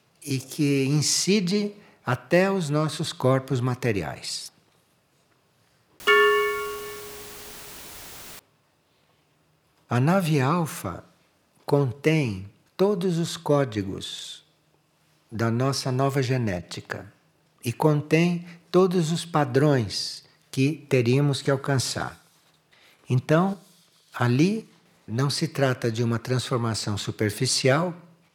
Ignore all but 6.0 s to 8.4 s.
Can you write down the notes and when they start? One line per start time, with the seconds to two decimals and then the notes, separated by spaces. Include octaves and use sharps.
6.07 G#4 C#6 F6 A6 C#7 F7